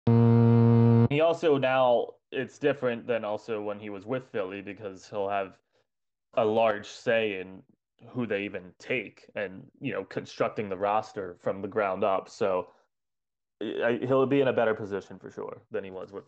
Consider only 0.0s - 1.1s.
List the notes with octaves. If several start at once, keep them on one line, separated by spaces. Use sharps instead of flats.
A#2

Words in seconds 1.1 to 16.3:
he also now it's different than also when he was with Philly because he'll have a large say in who they even take and you know constructing the roster from the ground up so he'll be in a better position for sure than he was with